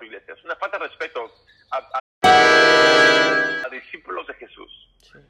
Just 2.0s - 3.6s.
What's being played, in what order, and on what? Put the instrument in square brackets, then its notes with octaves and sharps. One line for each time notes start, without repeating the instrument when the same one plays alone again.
[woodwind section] C#2 D#3 G4 [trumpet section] B3 D4 E4 [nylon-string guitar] F#5